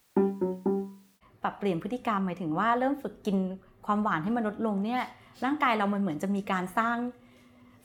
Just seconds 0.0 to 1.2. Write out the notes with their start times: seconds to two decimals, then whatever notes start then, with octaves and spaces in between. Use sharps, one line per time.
0.16 G3
0.41 F#3
0.66 G3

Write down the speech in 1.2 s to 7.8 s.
ปรับเปลี่ยนพฤติกรรมหมายถึงว่าเริ่มฝึกกินความหวานให้มันลดลงเนี่ยร่างกายเรามันเหมือนจะมีการสร้าง